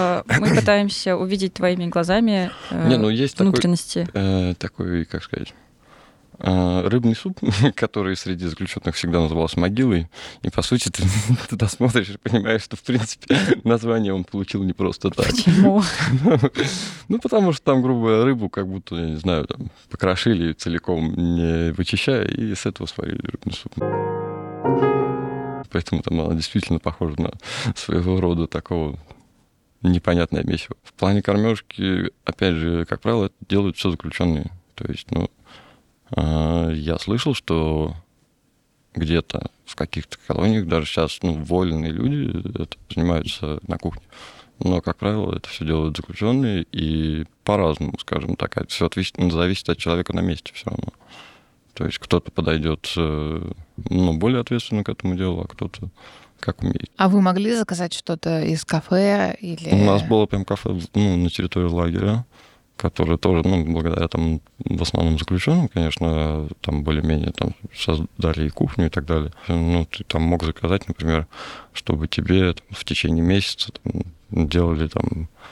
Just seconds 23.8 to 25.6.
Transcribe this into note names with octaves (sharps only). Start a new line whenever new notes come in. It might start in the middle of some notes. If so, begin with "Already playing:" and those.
Already playing: G#2 D#3 F#3 G#4 C5
A#4
C#2 C3 F#3 A#4
G#4
G#4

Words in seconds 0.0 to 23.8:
э, мы пытаемся увидеть твоими глазами э, Не, ну, есть внутренности. Такой, э, такой, как сказать, рыбный суп, который среди заключенных всегда назывался могилой. И, по сути, ты туда смотришь и понимаешь, что, в принципе, название он получил не просто так. Почему? ну, потому что там, грубо говоря, рыбу как будто, я не знаю, там, покрошили целиком, не вычищая, и с этого сварили рыбный суп.